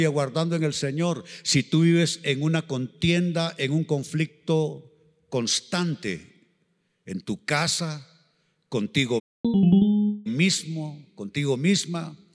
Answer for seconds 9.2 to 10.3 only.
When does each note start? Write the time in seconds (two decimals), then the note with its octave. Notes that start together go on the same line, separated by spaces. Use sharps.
9.45 A#3
9.54 G3
9.63 F3
9.72 G3
9.82 G#3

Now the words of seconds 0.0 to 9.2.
aguardando en el Señor si tú vives en una contienda, en un conflicto constante en tu casa, contigo